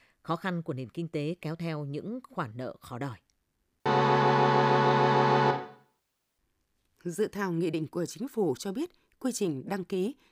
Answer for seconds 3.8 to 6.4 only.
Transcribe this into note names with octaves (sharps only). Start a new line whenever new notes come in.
C#3 G#3 A3 B3 F#4 A4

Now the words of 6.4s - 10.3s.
Dự thảo nghị định của chính phủ cho biết quy trình đăng ký,